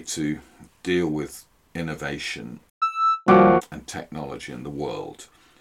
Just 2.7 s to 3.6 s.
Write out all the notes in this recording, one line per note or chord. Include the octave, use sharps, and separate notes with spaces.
E6
D#2 F3 G3 F#4 D6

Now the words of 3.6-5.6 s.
and technology in the world.